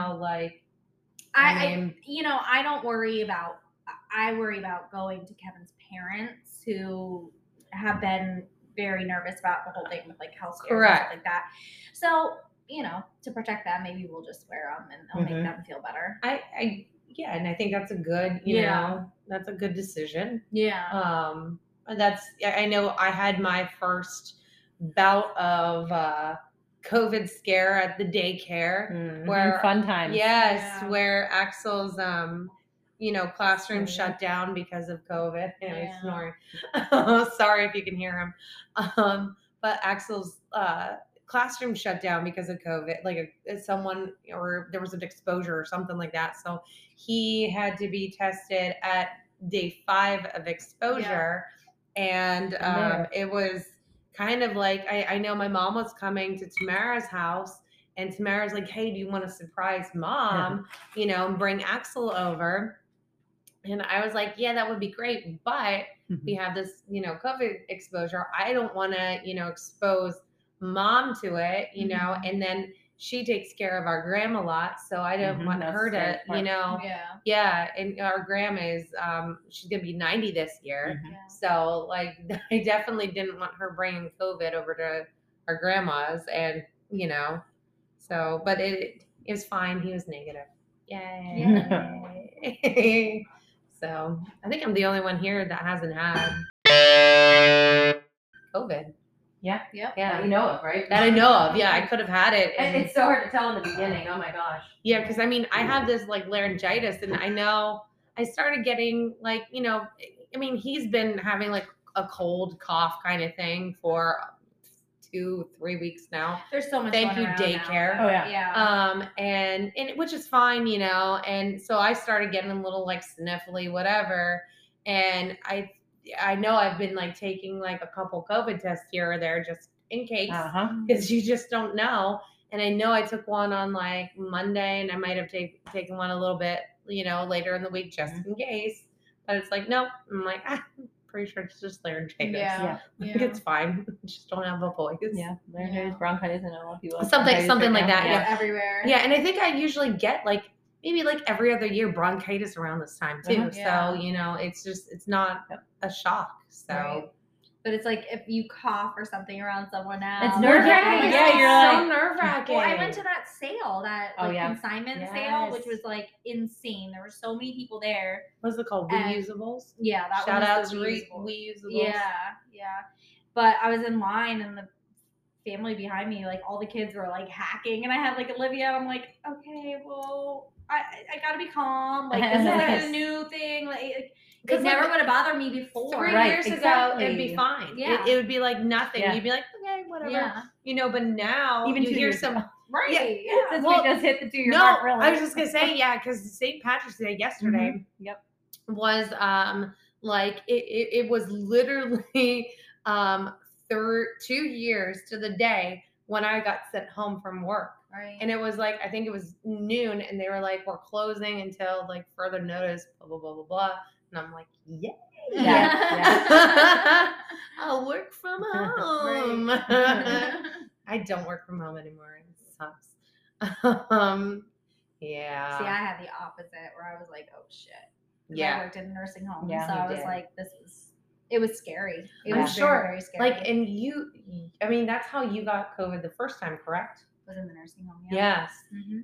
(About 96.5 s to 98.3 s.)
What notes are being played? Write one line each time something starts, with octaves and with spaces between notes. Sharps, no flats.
A4 D5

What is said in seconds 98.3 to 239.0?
COVID. Yeah. Yeah. That Yeah. you know of, right? That I know of. Yeah, I could have had it. And and- it's so hard to tell in the beginning. Oh my gosh. Yeah, because I mean, I have this like laryngitis, and I know I started getting like, you know, I mean, he's been having like a cold cough kind of thing for two, three weeks now. There's so much. Thank you, around now. daycare. Oh, yeah. Yeah. Um, and and which is fine, you know. And so I started getting a little like sniffly, whatever. And I, I know I've been like taking like a couple COVID tests here or there just in case huh. because you just don't know. And I know I took one on like Monday, and I might have take, taken one a little bit, you know, later in the week just Mm-hmm. in case. But it's like, nope. I'm like, ah, I'm pretty sure it's just laryngitis. yeah. Like, yeah. it's fine. just don't have a voice. Yeah. Laryngitis, Yeah. bronchitis, I know a lot of people. Something- something right like now. that, Yeah, yeah. everywhere. Yeah, and I think I usually get like maybe like every other year bronchitis around this time too. Uh-huh. Yeah. So you know, it's just it's not Yep. a shock. So Right. But it's like if you cough or something around someone else. It's nerve-wracking. if- Yeah, you're so like- nerve wracking. Well, I went to that sale, that Oh, like, yeah. consignment sale, which was like insane. There were so many people there. What's it called? and- Reusables. Yeah, that Shout one out was to reusables. re- reusable. reusable. Yeah, yeah. But I was in line and the family behind me, like all the kids were like hacking, and I had like Olivia. And I'm like, okay, well, I I I gotta be calm. Like this is like a new thing. Like it, it 'Cause, never like, would have bothered me before. Three Right, years exactly. ago, it'd be fine. Yeah. It, it would be like nothing. Yeah. You'd be like, okay, whatever. Yeah. You know, but now Even you two hear some. ago. Right. Yeah. Yeah. Since Well, we just hit the two year no, mark, really. I was just gonna say, yeah, because St. Patrick's Day yesterday Mm-hmm. Yep. was um like it, it, it was literally um thir- two years to the day when I got sent home from work. Right. And it was like I think it was noon, and they were like, "We're closing until like further notice." Blah blah blah blah blah. And I'm like, "Yeah, Yeah, I'll work from home." I don't work from home anymore. It sucks. um, yeah, See, I had the opposite where I was like, oh shit. 'Cause I yeah. worked in a nursing home. Yeah, so I was did. like, this was, it was scary. It I'm was sure. very, very scary. Like, and you, I mean, that's how you got COVID the first time, correct? was in the nursing home. Yes. Mhm.